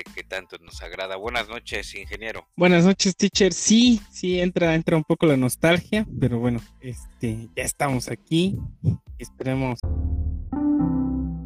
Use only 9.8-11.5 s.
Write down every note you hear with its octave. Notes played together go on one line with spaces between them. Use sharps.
D1 F2
C4 D4
C2 E3 C4